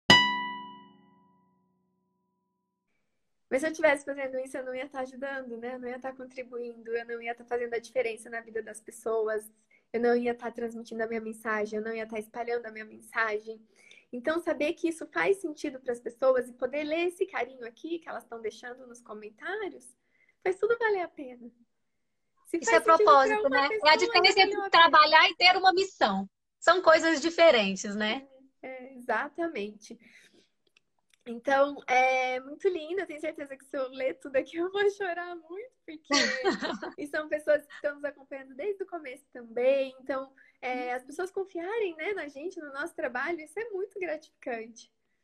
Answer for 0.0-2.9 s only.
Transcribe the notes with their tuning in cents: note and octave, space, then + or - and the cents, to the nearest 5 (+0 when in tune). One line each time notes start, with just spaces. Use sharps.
B5 -5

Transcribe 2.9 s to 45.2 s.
Mas se eu estivesse fazendo isso, eu não ia estar ajudando, né? Eu não ia estar contribuindo, eu não ia estar fazendo a diferença na vida das pessoas, eu não ia estar transmitindo a minha mensagem, eu não ia estar espalhando a minha mensagem. Então, saber que isso faz sentido para as pessoas e poder ler esse carinho aqui que elas estão deixando nos comentários, faz tudo valer a pena. Se isso é propósito, né? Pessoa, é a diferença entre trabalhar e ter uma missão. São coisas diferentes, né? É, é, exatamente. Então, é muito linda. Tenho certeza que se eu ler tudo aqui, eu vou chorar muito, porque e são pessoas que estão nos acompanhando desde o começo também. Então, é, as pessoas confiarem né, na gente, no nosso trabalho, isso é muito gratificante.